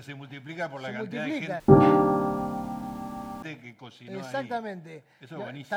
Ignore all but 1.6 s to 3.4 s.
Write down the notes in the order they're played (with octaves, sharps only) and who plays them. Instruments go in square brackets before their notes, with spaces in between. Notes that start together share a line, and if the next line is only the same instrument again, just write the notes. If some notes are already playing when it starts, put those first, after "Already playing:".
[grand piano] C3 D#3 G3 A#3 D4